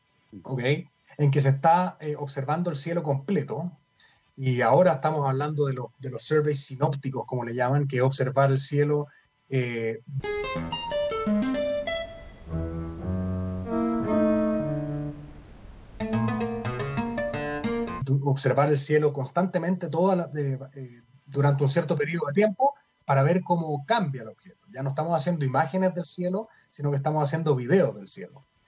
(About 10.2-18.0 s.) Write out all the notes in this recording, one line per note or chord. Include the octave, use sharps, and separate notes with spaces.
G#4
C5
E2
A#5
D5
A4
G#3
C4
D5
E5
E2 E3
F#2
A#3 E4
A3 D#4
D3
A3
A#2
B3
A#3
B2
C#3
A#3
D5
D3
A#3
F2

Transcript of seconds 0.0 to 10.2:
¿ok? En que se está eh, observando el cielo completo. Y ahora estamos hablando de, de, los surveys sinópticos, como le llaman, que observar el cielo, eh,